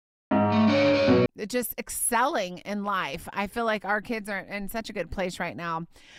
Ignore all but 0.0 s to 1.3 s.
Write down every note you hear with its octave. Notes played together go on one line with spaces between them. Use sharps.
G#2
A3
D4 G#4 C#5
A#4 C#5
B2 F#3